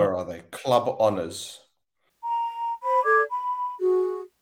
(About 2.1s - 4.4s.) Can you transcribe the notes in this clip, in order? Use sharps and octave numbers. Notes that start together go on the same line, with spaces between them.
A#5
C5 B5
A4 D5 D6 G#6
B5
F#4 G#4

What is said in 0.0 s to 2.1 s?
where are they? Club honors.